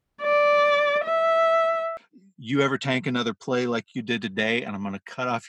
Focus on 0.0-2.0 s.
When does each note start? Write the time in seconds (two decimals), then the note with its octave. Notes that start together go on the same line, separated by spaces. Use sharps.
0.22 D5
1.05 E5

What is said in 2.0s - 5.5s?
You ever tank another play like you did today, and I'm going to cut off